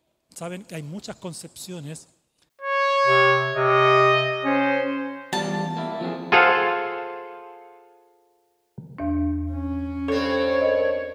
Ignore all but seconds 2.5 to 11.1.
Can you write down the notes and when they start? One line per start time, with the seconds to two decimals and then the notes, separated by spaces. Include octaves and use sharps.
2.61 C#5
3.07 C3
3.55 C3 D#5
4.44 C#4 C5
5.33 E2 G3 F4 A5
5.77 A#3 E4
6.01 F3 C4 G#4
6.32 F4 G#4 A4 C5 F5 F#5
8.98 E2 D4
9.51 C#4
10.08 G2 C4 A4 C#5
10.61 A#4 D#5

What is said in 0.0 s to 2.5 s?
Saben que hay muchas concepciones